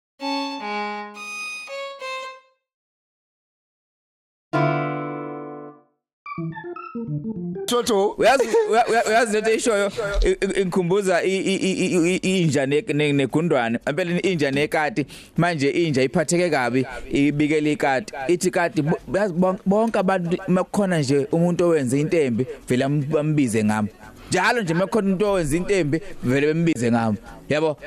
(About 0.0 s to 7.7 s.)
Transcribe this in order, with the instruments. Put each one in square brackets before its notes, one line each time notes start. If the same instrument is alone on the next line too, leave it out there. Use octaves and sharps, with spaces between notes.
[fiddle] C#4 A5
G#3
D#6
C#5
C5
[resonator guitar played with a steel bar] D3 B3 E4 F4
[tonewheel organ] D6
E3
A5
F4
E6
A#3
D3
A3
F3
G4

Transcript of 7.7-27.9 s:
short, oh. uyazi uya- uya- uyazi lento eshoyo i- i- ingikhumbuza i- i- i- i- inja ne- ne- negundwane. Impela inja nekati manje inja iphatheke kabi ibikela ikati. Ithi kati bo- yazi bon- bonke abantu makukhona nje umuntu owenza into embi vele am- bambize ngami. Njalo nje makukhona umuntu owenza into embi vele bembize ngami. Yabo?